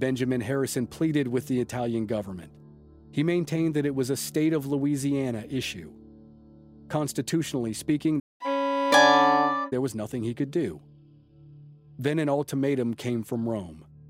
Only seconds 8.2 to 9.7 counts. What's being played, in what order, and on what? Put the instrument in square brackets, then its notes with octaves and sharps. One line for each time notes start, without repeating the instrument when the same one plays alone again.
[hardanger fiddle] C#4 B5
[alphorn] D3 [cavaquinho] D5 G#5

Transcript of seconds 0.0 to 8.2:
Benjamin Harrison pleaded with the Italian government. He maintained that it was a state of Louisiana issue. Constitutionally speaking,